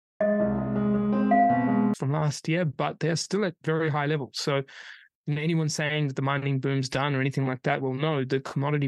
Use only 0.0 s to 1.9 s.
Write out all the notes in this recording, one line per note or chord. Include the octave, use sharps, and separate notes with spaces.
G#3 D#5
C2
G#3
G#3
G#3
C4
C4 F5
B2
G#3